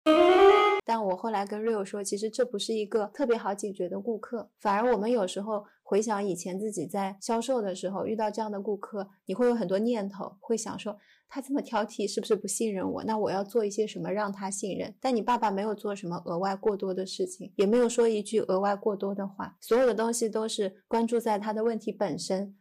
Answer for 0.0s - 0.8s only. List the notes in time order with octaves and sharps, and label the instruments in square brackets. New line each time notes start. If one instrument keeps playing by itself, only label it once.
[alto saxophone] D#4
F4
F#4
G4
G#4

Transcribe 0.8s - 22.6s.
但我后来跟 Rio 说，其实这不是一个特别好解决的顾客，反而我们有时候回想以前自己在销售的时候遇到这样的顾客，你会有很多念头，会想说。他这么挑剔，是不是不信任我？那我要做一些什么让他信任？但你爸爸没有做什么额外过多的事情，也没有说一句额外过多的话，所有的东西都是关注在他的问题本身。